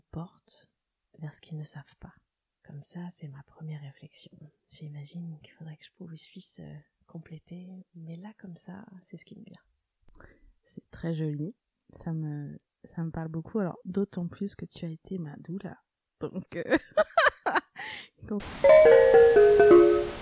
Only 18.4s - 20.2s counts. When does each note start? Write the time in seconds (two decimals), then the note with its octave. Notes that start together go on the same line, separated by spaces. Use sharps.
18.64 C#5
18.69 D#5
18.85 A#4
18.91 C5
19.14 A#4
19.36 G#4
19.60 G#4
19.71 F4